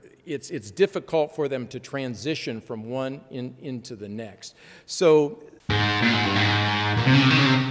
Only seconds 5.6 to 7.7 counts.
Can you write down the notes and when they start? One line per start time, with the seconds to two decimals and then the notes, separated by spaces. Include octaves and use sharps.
5.70 G#2
6.02 A#2
6.13 G#2
6.24 G2
6.36 G#2
6.97 A#2
7.06 C3
7.14 C#3
7.22 C3
7.30 D#3
7.38 C#3
7.46 C3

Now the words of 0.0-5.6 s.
it's, it's difficult for them to transition from one in, into the next. So